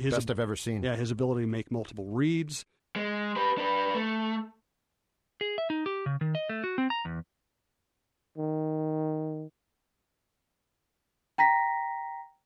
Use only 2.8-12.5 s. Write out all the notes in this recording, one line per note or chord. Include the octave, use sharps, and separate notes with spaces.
G#3
G4 B4
D4 B4
A3
G#4
E5
D#4
G4
C#3
D#3
D#5
A3
F#4
C4
A#5
E2
D#3
G5 A#5 A#6 B6